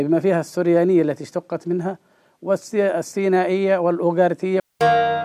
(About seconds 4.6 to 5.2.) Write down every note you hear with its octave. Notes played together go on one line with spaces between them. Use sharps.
F#2 D#3 A#3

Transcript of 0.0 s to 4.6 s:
بما فيها السريانية التي اشتقت منها والسينائية والأوغارتية